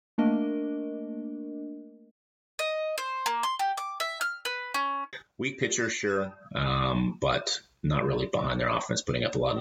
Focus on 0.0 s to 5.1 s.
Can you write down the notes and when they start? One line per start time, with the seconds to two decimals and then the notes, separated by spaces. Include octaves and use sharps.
0.18 A3 A#3 D4 A#4 D#5
2.59 D#5
2.98 C5
3.26 A#3
3.43 C6
3.59 G4
3.77 D6
4.00 E5
4.21 F6
4.45 B4
4.74 C#4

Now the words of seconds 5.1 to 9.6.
Weak pitcher, sure, um, but not really behind their offense putting up a lot of